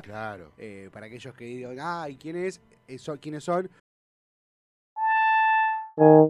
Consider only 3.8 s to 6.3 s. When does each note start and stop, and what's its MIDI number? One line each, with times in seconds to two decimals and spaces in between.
4.98 5.90 81
5.99 6.22 51
5.99 6.19 80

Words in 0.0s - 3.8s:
Claro. Eh, para aquellos que digan, ah, ¿y quién es? Eh, ¿Quiénes son?